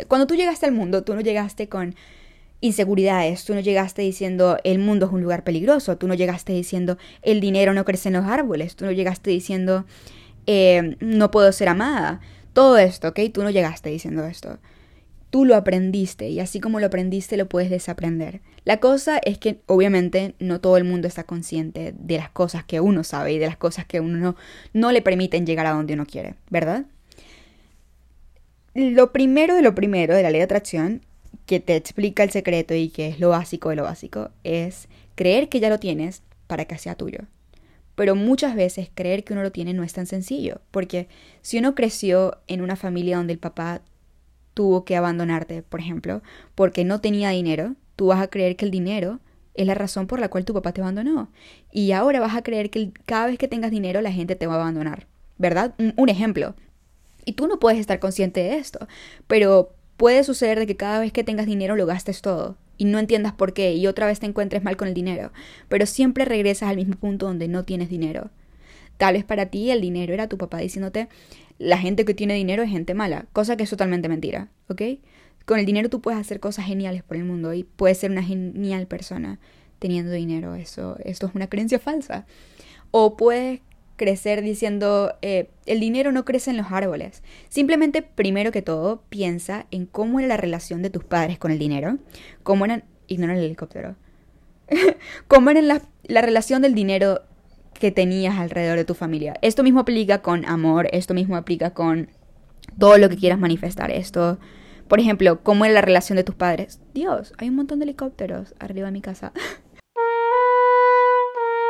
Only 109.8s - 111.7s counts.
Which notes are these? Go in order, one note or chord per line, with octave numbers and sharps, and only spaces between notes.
A#4
B4
A#4